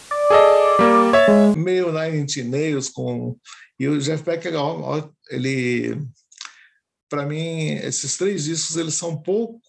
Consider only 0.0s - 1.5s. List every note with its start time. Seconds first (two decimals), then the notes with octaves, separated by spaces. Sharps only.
0.11 D5
0.30 G#4 A4 D#5
0.79 G3 A#3
1.13 C#5 E5 A6
1.28 G#3